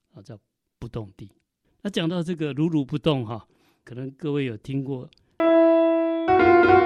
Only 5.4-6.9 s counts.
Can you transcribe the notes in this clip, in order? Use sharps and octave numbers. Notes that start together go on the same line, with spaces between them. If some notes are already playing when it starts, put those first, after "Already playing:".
Already playing: E4
F#4
F4
F4
F#4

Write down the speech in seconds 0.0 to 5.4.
啊，叫不动地。那讲到这个如如不动哈，可能各位有听过